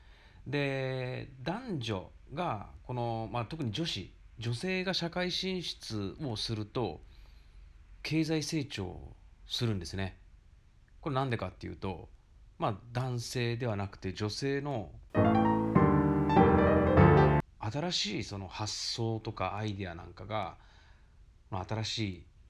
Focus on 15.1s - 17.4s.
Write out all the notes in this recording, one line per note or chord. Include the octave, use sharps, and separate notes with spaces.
A1 A2 A3 D#5
F5
G5
A#5
D#2 D3 G3 C6
A5
F1 D#2 D#3 G3 G5
D5
D#5
D5
C5
D2 D3 F3 A4
A4
G4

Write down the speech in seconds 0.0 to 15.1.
で男女がこの、まあ、特に女子女性が社会進出をすると経済成長するんですね。これなんでかっていうとまあ男性ではなくて女性の